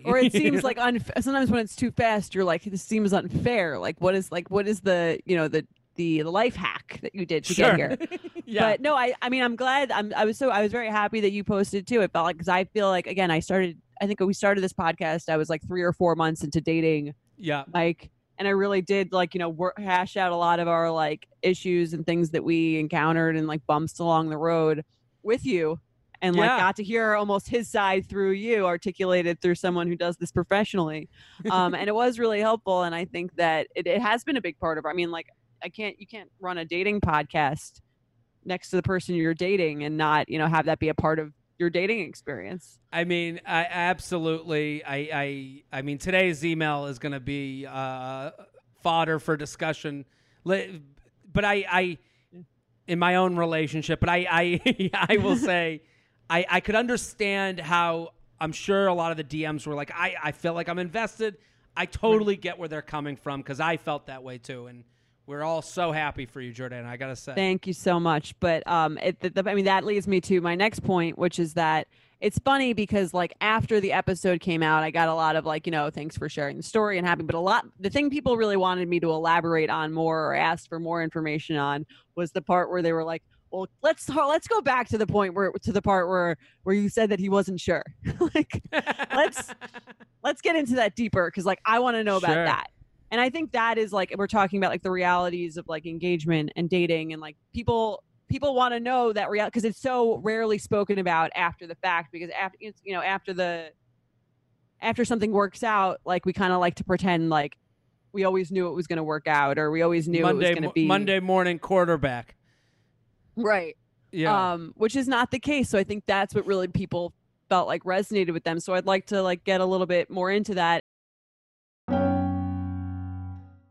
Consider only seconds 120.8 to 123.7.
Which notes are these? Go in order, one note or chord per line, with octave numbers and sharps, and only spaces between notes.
F#2 B3 C#4 G5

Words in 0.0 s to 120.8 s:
Or it seems like unf- sometimes when it's too fast, you're like, this seems unfair. Like, what is like, what is the, you know, the, the, the life hack that you did to Sure. get here? yeah. But no, I, I mean, I'm glad. I'm, I was so, I was very happy that you posted too. It felt like, cause I feel like, again, I started, I think we started this podcast. I was like three or four months into dating yeah. Mike. And I really did like, you know, work, hash out a lot of our like issues and things that we encountered and like bumps along the road with you. And like Yeah. got to hear almost his side through you articulated through someone who does this professionally. Um, and it was really helpful. And I think that it, it has been a big part of I mean, like I can't you can't run a dating podcast next to the person you're dating and not, you know, have that be a part of your dating experience. I mean, I absolutely. I, I, I mean, today's email is going to be uh, fodder for discussion. But I, I, in my own relationship, but I, I, I will say, I, I could understand how I'm sure a lot of the DMs were like, I, I feel like I'm invested. I totally get where they're coming from because I felt that way too, and we're all so happy for you, Jordan. I gotta say, Thank you so much. But um, it, the, the, I mean, that leads me to my next point, which is that it's funny because like after the episode came out, I got a lot of like, you know, thanks for sharing the story and happy. But a lot, the thing people really wanted me to elaborate on more or asked for more information on was the part where they were like, well, let's let's go back to the point where to the part where where you said that he wasn't sure. like, let's let's get into that deeper because like I want to know about that. And I think that is like we're talking about like the realities of like engagement and dating and like people people want to know that reality because it's so rarely spoken about after the fact because after it's, you know after the after something works out like we kind of like to pretend like we always knew it was going to work out or we always knew it was going to be Monday morning quarterback. right. Yeah, um which is not the case. So i think that's what really people felt like resonated with them. So I'd like to like get a little bit more into that.